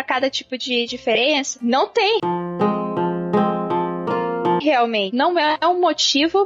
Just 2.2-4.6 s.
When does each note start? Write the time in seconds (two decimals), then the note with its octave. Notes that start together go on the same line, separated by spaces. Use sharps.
2.22 F3
2.59 G#3 C4
2.97 F3
3.33 G#3 C4
3.70 F3
4.07 A#3 F4
4.45 F3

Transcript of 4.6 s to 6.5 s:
realmente. Não é um motivo